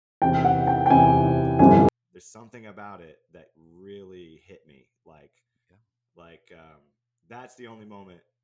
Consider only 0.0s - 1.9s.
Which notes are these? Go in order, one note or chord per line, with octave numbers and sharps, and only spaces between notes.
E2 C3 E3 G5
F#5
G5
G5
E2 C3 E3 G#5
G1 F2 C3 E3 G3 G#5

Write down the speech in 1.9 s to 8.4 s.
there's something about it that really hit me. Like, Yeah. like um, that's the only moment